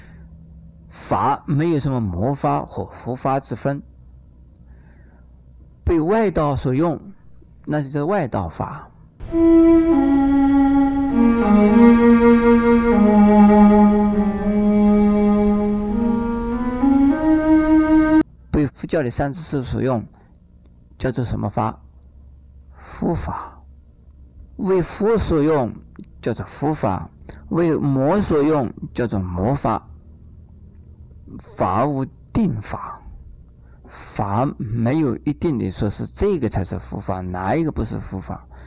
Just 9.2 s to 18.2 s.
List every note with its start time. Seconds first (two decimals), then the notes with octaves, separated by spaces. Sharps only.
9.31 E4
9.92 C#4
11.11 A#3
11.42 G#3
11.71 A#3
12.92 G#3
14.12 G3
14.41 G#3
15.90 A#3
16.52 B3
16.81 C#4
17.10 D#4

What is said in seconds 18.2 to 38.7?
被佛教的三知识所用，叫做什么法？佛法。为佛所用，叫做佛法；为魔所用，叫做魔法。法无定法，法没有一定的说是这个才是佛法，哪一个不是佛法？